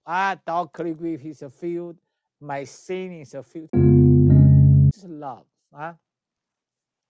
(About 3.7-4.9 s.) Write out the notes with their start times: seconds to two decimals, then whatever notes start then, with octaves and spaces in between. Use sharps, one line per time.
3.73 F2 C#3 G#3 B3 F4
4.27 F2 C#3 G#3 C#4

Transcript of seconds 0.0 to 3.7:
Ah, Dao calligraphy is a field. My singing is a field.